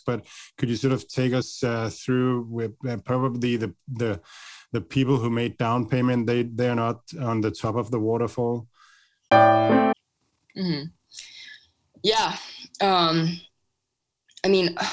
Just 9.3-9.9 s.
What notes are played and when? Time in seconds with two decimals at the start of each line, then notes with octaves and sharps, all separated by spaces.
9.31 A2 D5 G5
9.69 A3 C4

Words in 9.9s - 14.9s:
Mm-hmm. Yeah. Um, I mean,